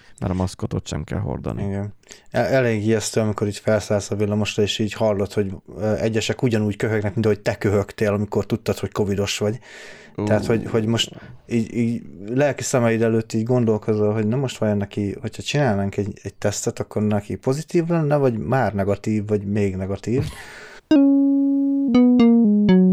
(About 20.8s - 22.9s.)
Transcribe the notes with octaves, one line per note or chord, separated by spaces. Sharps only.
D#4
C#4
A#3
B3
A#3
G#3
F#3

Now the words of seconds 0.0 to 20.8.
mert a maszkotot sem kell hordani. Igen. Elég ijesztő, amikor így felszállsz a villamosra, és így hallod, hogy egyesek ugyanúgy köhögnek, mint ahogy te köhögtél, amikor tudtad, hogy covidos vagy. Uh. Tehát, hogy, hogy most így, így lelki szemeid előtt így gondolkozol, hogy na most vajon neki, hogyha csinálnánk egy, egy tesztet, akkor neki pozitív lenne, vagy már negatív, vagy még negatív.